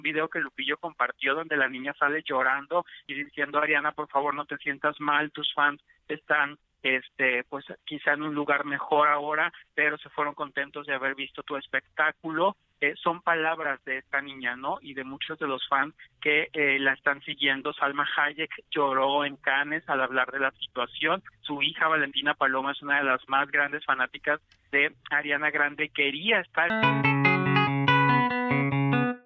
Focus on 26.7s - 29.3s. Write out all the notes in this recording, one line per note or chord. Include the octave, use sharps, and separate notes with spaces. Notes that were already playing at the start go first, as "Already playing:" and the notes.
Already playing: A3
C#3 B4
C#3 A4
F#3 G#4
C#3
G#4
C#3
C#3 B4
B3
B3
C#3
C#3
B3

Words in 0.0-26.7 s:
video que Lupillo compartió donde la niña sale llorando y diciendo, Ariana, por favor no te sientas mal, tus fans están este pues quizá en un lugar mejor ahora pero se fueron contentos de haber visto tu espectáculo eh, son palabras de esta niña, ¿no? Y de muchos de los fans que eh, la están siguiendo. Salma Hayek lloró en Cannes al hablar de la situación. Su hija Valentina Paloma es una de las más grandes fanáticas de Ariana Grande quería estar